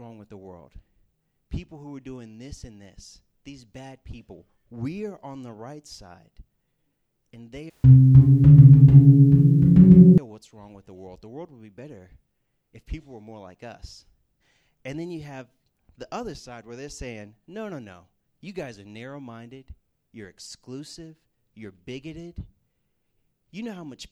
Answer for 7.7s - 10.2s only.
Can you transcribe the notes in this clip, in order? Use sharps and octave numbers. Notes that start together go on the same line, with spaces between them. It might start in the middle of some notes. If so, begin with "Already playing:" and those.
C3
C#3
D3
C3
C#3
C#3
E3
F3
F#3
F3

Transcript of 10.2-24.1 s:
are what's wrong with the world. The world would be better if people were more like us. And then you have the other side where they're saying, no, no, no. You guys are narrow minded. You're exclusive. You're bigoted. You know how much